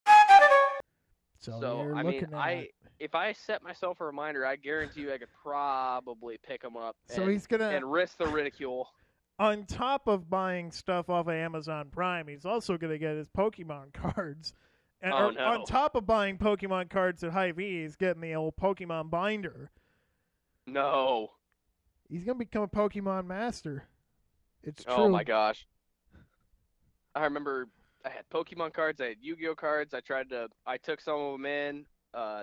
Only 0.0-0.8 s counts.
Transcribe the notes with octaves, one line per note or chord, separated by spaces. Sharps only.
G#5
G5
D5
C#5